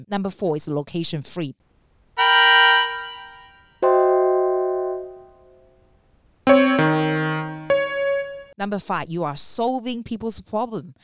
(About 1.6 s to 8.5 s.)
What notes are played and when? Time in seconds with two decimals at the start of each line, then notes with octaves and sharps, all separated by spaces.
2.19 A#4 G5 B5
3.82 F#4 C5 D#5 E5 G5 C6
6.47 C4 C#5
6.78 D#3
7.70 C#5